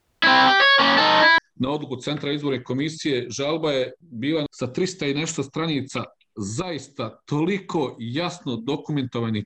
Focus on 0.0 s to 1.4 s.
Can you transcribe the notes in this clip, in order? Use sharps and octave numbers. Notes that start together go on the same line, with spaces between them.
C4 E4
G4
C#5
A#3 C#4
D#4 A4
E4